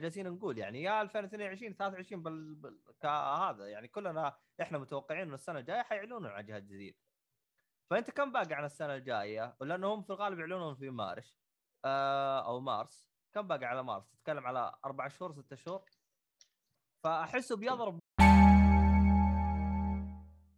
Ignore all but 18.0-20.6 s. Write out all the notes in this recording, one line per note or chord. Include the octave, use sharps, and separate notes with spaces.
D#2 G3 G#5 A5 C#7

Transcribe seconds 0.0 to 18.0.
جالسين نقول يعني يا 2022 23 بال... بال... كهذا يعني كلنا إحنا متوقعين إنه السنة الجاية حيعلنون عن جهاز جديد فأنت كم باقي عن السنة الجاية؟ لأنه هم في الغالب يعلنون في مارس آه أو مارس كم باقي على مارس؟ تتكلم على أربع شهور ست شهور؟ فاحسه بيضرب